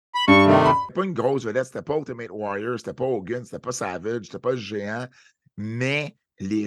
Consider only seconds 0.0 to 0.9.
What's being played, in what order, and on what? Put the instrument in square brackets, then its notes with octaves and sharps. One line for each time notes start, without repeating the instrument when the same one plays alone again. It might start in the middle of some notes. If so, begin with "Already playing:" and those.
[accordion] B5
[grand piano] G2 [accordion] C#6
[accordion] C3 D#3 A3
[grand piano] B5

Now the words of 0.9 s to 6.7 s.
pas une grosse vedette, c'était pas Ultimate Warrior, c'était pas Hogan, c'était pas Savage, c'était pas géant, mais les